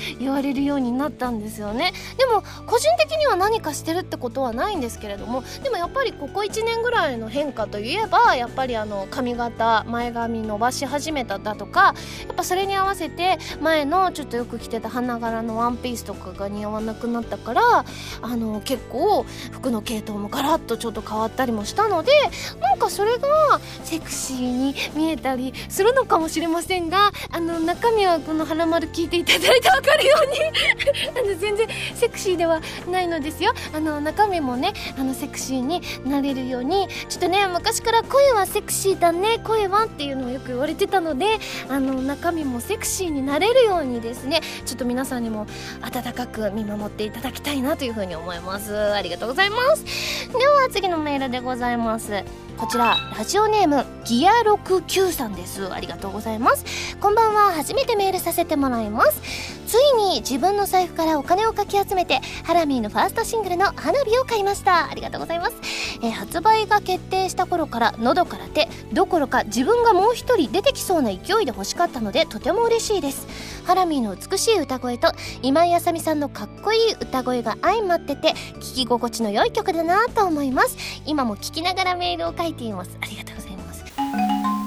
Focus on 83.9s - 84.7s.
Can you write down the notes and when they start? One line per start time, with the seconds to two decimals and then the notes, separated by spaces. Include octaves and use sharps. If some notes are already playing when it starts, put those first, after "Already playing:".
83.98 C#4 G#5
84.14 G#3 F#5
84.29 C#4 G#5
84.44 G#3 C6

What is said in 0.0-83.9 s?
言われるようになったんですよね。でも個人的には何かしてるってことはないんですけれどもでもやっぱりここ1年ぐらいの変化といえばやっぱりあの髪型前髪伸ばし始めただとか やっぱそれに合わせて前のちょっとよく着てた花柄のワンピースとかが似合わなくなったからあの結構服の系統もガラッとちょっと変わったりもしたのでなんかそれがセクシーに見えたりするのかもしれませんがあの中身はこの「花丸」聞いていただいて分かるように。あの全然セクシーではないのですよ。あの中身もねあのセクシーになれるように。ちょっとね昔から声はセクシーだね声はっていうのをよく言われてたのであの中身もセクシーになれるようにですねちょっと皆さんにも温かく見守っていただきたいなというふうに思います。ありがとうございます。では次のメールでございます。こちらラジオネームギア69さんです。ありがとうございます。こんばんは。初めてメールさせてもらいます。ついに自分の財布からお金をかき集めてハラミーのファーストシングルの花火を買いました。ありがとうございます、えー、発売が決定した頃から喉から手どころか自分がもう一人出てきそうな勢いで欲しかったのでとても嬉しいです。ハラミーの美しい歌声と今井あさみさんのかっこいい歌声が相まってて聴き心地の良い曲だなと思います。今も聴きながらメールを書いています。ありがとうございます。